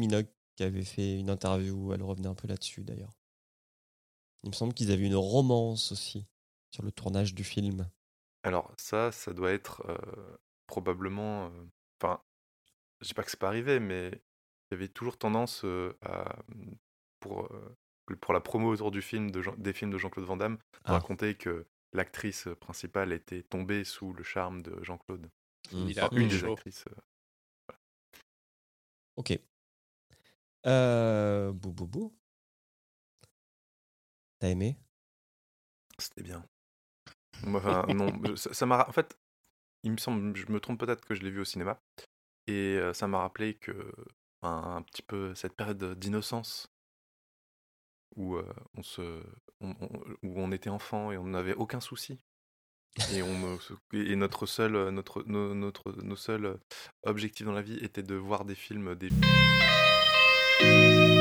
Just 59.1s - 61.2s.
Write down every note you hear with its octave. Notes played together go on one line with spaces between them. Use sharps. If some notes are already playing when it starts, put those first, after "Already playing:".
Already playing: C2 C3 E3 G3
C5
E5
D#5
C5
A2 E3 A3 D#4 F#4 D#5